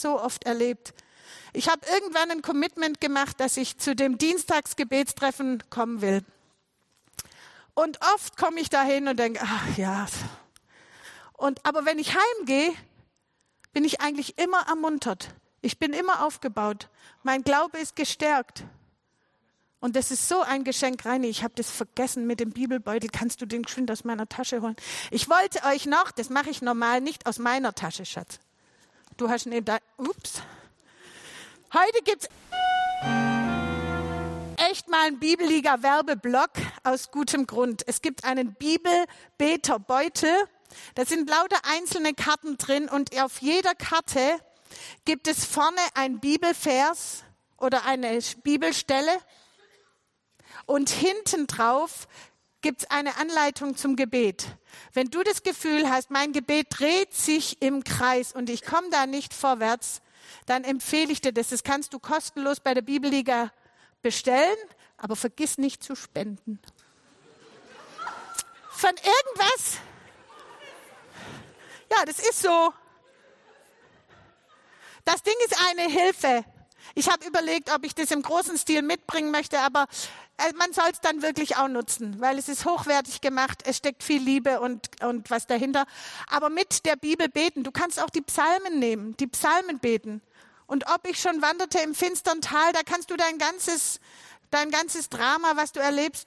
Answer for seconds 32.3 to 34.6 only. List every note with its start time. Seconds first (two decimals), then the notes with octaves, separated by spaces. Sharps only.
32.53 F#5
33.02 C#3 A#3 G5
33.44 E2 F4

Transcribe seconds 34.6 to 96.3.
echt mal einen Bibelliga-Werbeblock aus gutem Grund. Es gibt einen Bibelbeterbeutel. Da sind lauter einzelne Karten drin und auf jeder Karte gibt es vorne ein Bibelvers oder eine Bibelstelle und hinten drauf gibt's eine Anleitung zum Gebet. Wenn du das Gefühl hast, mein Gebet dreht sich im Kreis und ich komme da nicht vorwärts, dann empfehle ich dir das. Das kannst du kostenlos bei der Bibelliga bestellen, aber vergiss nicht zu spenden. von irgendwas. Ja, das ist so. Das Ding ist eine Hilfe. Ich habe überlegt, ob ich das im großen Stil mitbringen möchte, aber man soll es dann wirklich auch nutzen, weil es ist hochwertig gemacht, es steckt viel Liebe und, und was dahinter. Aber mit der Bibel beten, du kannst auch die Psalmen nehmen, die Psalmen beten. Und ob ich schon wanderte im finstern Tal, da kannst du dein ganzes, dein ganzes Drama, was du erlebst,